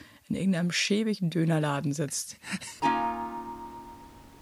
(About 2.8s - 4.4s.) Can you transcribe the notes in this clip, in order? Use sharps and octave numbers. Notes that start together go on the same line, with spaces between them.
A#3 C#4 D#4 F4 G#5 A#5